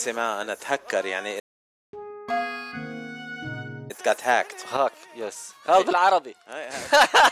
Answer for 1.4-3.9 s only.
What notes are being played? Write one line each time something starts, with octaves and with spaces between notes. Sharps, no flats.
G#4
B3 G#4 F5 C#6
D#3 A#3 C4 F#5
A#2 C#3 D#4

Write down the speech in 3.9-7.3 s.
it got hacked hack yes هذا بالعربي.